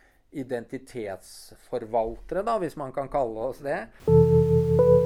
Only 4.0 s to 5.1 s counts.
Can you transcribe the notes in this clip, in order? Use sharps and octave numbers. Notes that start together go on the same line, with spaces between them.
F2 C3 E3 A4
B4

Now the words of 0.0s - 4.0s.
identitetsforvaltere, da, hvis man kan kalle oss det,